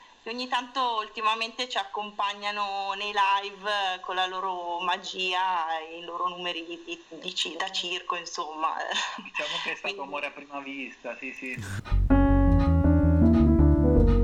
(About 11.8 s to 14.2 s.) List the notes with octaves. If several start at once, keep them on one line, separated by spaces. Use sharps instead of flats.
F#1
F#1 C#4
F#1
E2
E2
E2 D4
E2
A#3 E4
E4
D2
E4
D2 D4
D2
B3
F#1 A#3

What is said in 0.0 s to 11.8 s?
che ogni tanto ultimamente ci accompagnano nei live eh, con la loro magia e i loro numeri di, di da circo, insomma. Diciamo che è stato Quindi- amore a prima vista, sì, sì,